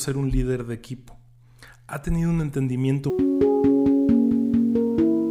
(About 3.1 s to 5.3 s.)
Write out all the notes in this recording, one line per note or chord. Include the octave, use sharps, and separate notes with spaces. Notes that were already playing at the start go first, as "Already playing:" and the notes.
Already playing: F#4
C#4
G#4
C#4
C#4
A#3
A#3
A#3
A#4
E4